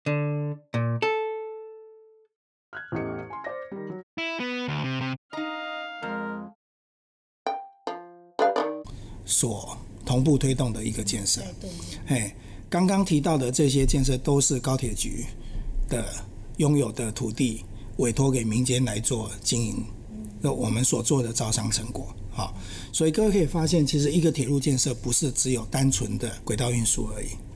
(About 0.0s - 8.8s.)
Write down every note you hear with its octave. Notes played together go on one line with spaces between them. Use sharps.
D3
A#2
A4
F6 F#6 G#6
A1 E2 A3 G4 D#5 C#7
G#5 C6
C5 D5 A#6
D#3 G3
F#3
E4
B3
D2
C3
C3
D#4 D#5 F5 A#5
F2 G#3 A#4
G5
F3
G3 B4 F5
D#3 E3 D5